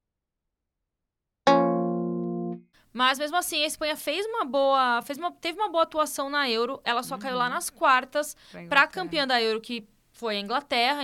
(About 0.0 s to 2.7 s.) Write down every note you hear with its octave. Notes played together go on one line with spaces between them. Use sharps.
F3 A#3 C#4 F4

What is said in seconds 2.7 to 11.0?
Mas mesmo assim, a Espanha fez uma boa. Fez uma, teve uma boa atuação na Euro. Ela só uhum. caiu lá uhum. nas quartas para a campeã da Euro, que foi a Inglaterra.